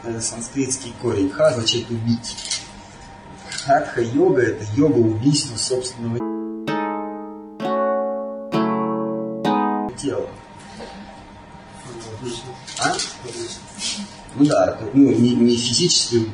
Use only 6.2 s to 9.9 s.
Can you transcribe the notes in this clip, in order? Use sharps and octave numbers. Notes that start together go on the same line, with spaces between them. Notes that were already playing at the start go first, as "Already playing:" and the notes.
Already playing: A3 E4 G#4
G#3 D#4 A4
A3 C#4 F#4
C#3 F#3 A3 E4
G#3 B3 D#4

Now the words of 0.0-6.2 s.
э, санскритский корень, ха означает убить. Хатха йога это йога убийства собственного